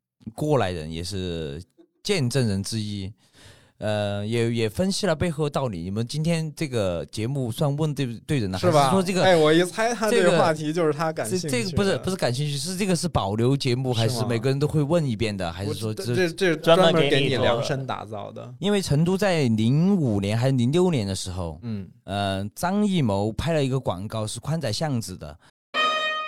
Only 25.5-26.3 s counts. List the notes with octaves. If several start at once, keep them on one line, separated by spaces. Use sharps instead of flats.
D#5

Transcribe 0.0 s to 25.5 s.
过来人，也是见证人之一。呃，也也分析了背后道理。你们今天这个节目算问对对人了，是吧？是说这个？哎，我一猜他这个个话题就是他感这兴趣的。这个不是不是感兴趣，是这个是保留节目，还是每个人都会问一遍的，还是说这这专门门给你量身打造的？因为成都在零五年还是零六年的时候，嗯呃，张艺谋拍了一个广告，是宽窄巷子的。